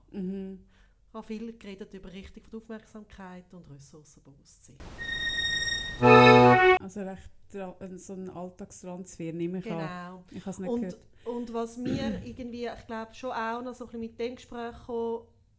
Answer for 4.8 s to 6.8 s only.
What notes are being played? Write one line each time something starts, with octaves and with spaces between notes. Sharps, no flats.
A#6
B2 A4 D#6 E6
F#4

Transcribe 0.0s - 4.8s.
Mhm. Ich habe viel geredet über Richtung von Aufmerksamkeit und Ressourcenbewusstsein.